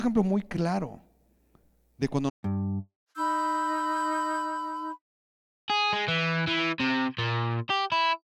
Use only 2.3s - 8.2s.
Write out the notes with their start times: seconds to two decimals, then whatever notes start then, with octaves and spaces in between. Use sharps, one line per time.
2.44 G2
3.15 D#4 B5 E6 G6
5.70 G#4
5.93 G#3
6.08 E3
6.47 E3
6.80 C3
7.18 A#2
7.70 G4
7.92 E4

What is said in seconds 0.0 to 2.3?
ejemplo muy claro de cuando